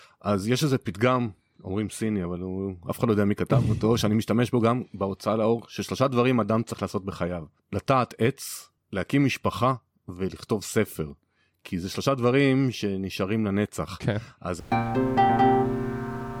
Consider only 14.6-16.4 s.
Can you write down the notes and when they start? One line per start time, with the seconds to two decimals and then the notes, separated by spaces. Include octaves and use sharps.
14.72 A#2 G5
14.94 C3 C5
15.17 A#2 G4
15.29 A#2
15.39 C3 G4